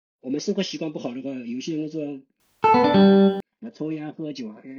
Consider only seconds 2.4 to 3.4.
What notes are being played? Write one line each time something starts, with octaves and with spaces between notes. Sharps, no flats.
A4
B3
D4
G3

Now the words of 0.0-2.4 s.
我们生活习惯不好的话，有些人说